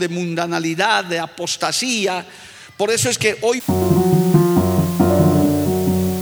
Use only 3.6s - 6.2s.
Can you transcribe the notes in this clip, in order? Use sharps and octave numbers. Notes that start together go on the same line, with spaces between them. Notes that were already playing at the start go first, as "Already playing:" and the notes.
F#2 F#4
F4
F3
F#3 F#4
F3
F3 F4
F#2
F3
F#2 F4
D4
D3 F3 F4
D3 D4
F#2
D3 F#3 F#4
F#2